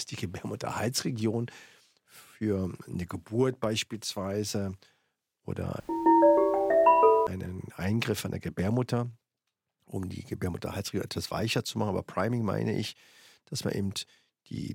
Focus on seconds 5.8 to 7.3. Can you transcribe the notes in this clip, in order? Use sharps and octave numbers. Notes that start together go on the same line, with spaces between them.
E4
E4
D5
G4
G5
E5
B5
A4